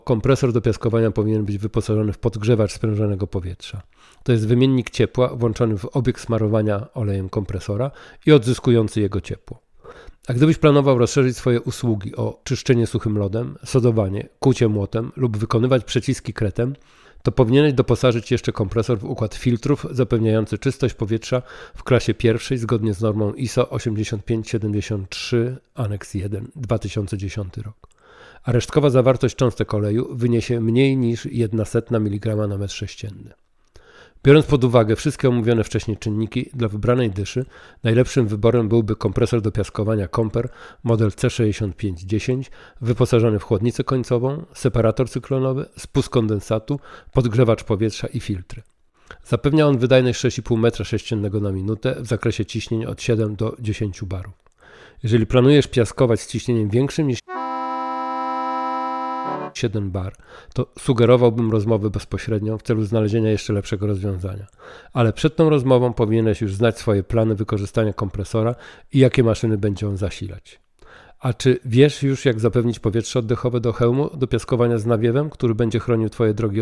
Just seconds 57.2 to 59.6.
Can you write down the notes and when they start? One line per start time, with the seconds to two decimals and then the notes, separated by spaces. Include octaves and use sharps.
57.28 F#4
57.35 C4 E4
59.25 D3 F#3
59.39 A3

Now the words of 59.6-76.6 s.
7 bar, to sugerowałbym rozmowę bezpośrednią w celu znalezienia jeszcze lepszego rozwiązania. Ale przed tą rozmową powinieneś już znać swoje plany wykorzystania kompresora i jakie maszyny będzie on zasilać. A czy wiesz już, jak zapewnić powietrze oddechowe do hełmu do piaskowania z nawiewem, który będzie chronił Twoje drogi